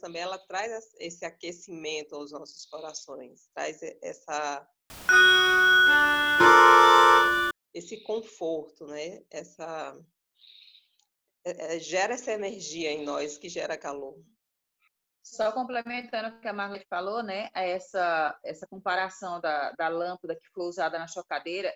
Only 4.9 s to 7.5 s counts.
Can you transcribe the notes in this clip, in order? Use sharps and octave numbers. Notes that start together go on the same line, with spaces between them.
F#4 D#6 F#6
D4
F4 A4 A#4 C5 D5 D6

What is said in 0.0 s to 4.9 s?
também ela traz esse aquecimento aos nossos corações, traz essa,